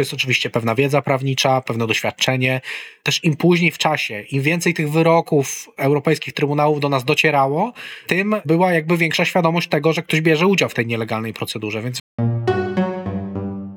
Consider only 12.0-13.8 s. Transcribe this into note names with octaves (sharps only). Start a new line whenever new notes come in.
A#2
G2 F#4
F#3
G2
G2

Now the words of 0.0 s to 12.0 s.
jest oczywiście pewna wiedza prawnicza, pewne doświadczenie. Też im później w czasie, im więcej tych wyroków europejskich trybunałów do nas docierało, tym była jakby większa świadomość tego, że ktoś bierze udział w tej nielegalnej procedurze, więc,